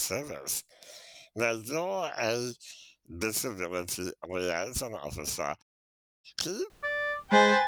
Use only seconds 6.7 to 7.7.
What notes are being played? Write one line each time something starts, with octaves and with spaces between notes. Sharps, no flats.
D5
G#3 B4 C5 G5 G#5 A6